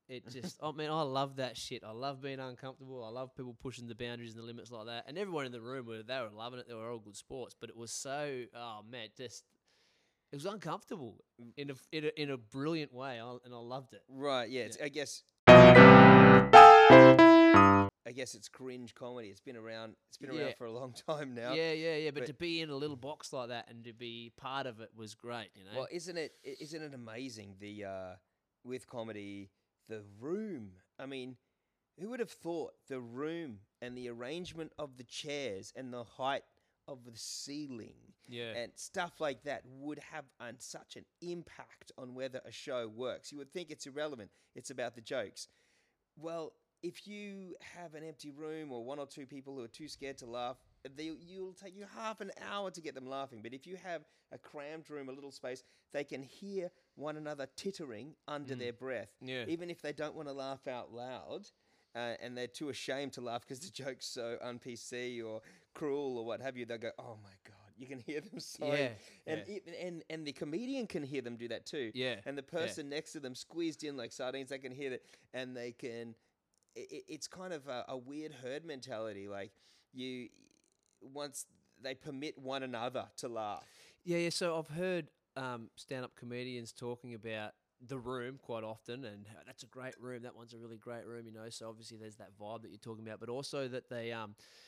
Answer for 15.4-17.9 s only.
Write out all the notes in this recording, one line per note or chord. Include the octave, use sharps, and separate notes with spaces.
C2 B2 F3 D#5
A1 C3 G3 G4 B4 B6
A4 F5 G5 G#5 D#6 E6
C3 E4 C5
E4
G2 D#6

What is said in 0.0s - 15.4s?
It just, I mean, I love that shit. I love being uncomfortable. I love people pushing the boundaries and the limits like that. And everyone in the room were they were loving it. They were all good sports, but it was so, oh man, just it was uncomfortable in a in a, in a brilliant way, I, and I loved it. right? Yeah, it's, I guess